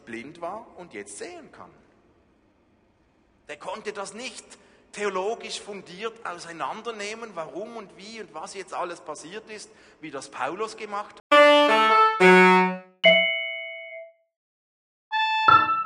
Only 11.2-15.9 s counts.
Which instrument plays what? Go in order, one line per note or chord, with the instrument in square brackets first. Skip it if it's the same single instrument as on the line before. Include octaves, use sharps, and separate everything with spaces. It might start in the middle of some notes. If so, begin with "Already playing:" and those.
[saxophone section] D4
A3
A4
F#3
[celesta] E5 C7 C#7 F#7
[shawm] A5
[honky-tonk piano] E6